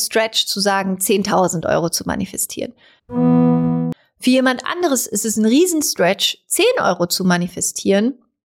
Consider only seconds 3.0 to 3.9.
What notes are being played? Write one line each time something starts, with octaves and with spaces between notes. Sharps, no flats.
E3 B3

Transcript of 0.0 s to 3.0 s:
Stretch zu sagen, 10.000 Euro zu manifestieren.